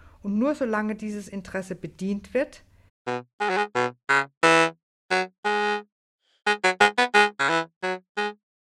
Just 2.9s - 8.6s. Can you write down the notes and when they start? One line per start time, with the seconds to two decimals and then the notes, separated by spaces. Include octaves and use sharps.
3.07 B2
3.41 G#3
3.50 F#3
3.57 G#3
3.75 B2
4.09 C#3
4.43 E3
5.11 F#3
5.45 G#3
6.47 G#3
6.64 F#3
6.81 G#3
6.98 B3
7.14 G#3
7.40 C#3
7.49 E3
7.83 F#3
8.17 G#3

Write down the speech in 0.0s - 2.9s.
und nur solange dieses Interesse bedient wird,